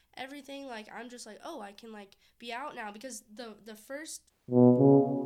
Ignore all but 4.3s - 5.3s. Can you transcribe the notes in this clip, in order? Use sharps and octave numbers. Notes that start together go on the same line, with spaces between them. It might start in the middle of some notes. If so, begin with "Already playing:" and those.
B2
C#3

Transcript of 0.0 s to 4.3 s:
everything. Like I'm just like oh I can like be out now because the the first